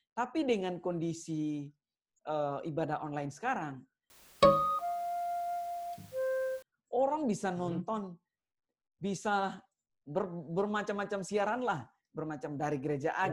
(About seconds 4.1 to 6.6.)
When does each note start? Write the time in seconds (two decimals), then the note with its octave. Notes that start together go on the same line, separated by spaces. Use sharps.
4.43 C#5 D#6
4.81 F5
6.13 C5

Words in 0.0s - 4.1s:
Tapi dengan kondisi uh, ibadah online sekarang,